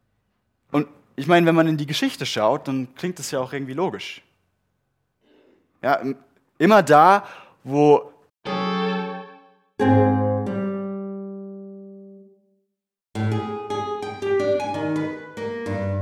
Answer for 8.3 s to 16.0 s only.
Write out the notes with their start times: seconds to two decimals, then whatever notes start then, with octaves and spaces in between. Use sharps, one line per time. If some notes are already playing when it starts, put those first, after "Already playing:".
8.46 F#3 C#4 G#4 A4 C#5 G5
9.79 G#2 C4 G#4
10.46 G3
13.15 A2
13.31 G#4
13.70 G#4
14.02 G5
14.22 G4
14.39 D4
14.60 G#5
14.74 D#3
14.96 B4
15.37 A#3
15.66 G2